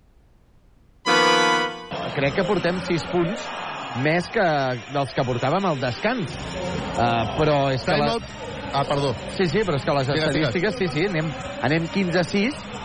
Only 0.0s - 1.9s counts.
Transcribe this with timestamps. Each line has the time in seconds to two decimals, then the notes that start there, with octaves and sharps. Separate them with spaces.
1.07 D#3 F3 A#3 B3 B4 B5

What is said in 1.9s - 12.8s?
crec que portem 6 punts més que dels que portàvem al descans. Uh, però és que... La... Ah, perdó. Sí, sí, però és que les estadístiques, sí, sí, anem, anem 15-6,